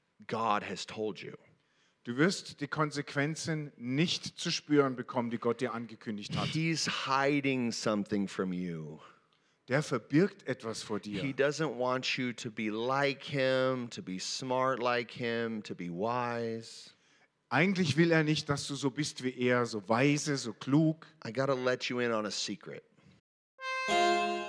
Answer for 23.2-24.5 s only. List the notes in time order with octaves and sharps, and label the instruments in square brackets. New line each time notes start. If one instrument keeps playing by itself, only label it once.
[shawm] C5
[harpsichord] G#3 F4